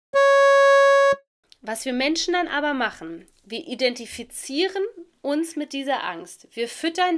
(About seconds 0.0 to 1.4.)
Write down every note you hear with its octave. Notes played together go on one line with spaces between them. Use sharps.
C#5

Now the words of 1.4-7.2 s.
Was wir Menschen dann aber machen, wir identifizieren uns mit dieser Angst. Wir füttern